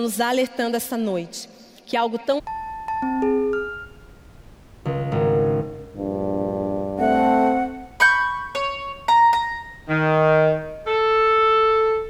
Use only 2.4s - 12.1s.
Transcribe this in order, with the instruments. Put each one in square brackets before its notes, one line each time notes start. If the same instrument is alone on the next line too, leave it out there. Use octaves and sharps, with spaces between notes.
[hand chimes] A5
A5
C4
G#4
F6
[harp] C#2
G#1
[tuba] A#1 [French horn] G2
[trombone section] A3 [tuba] C4 [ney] F#5
[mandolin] B5 C#6 G6
C#5
A#5
A#5
[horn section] D#3
A4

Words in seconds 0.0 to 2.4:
nos alertando essa noite que algo tão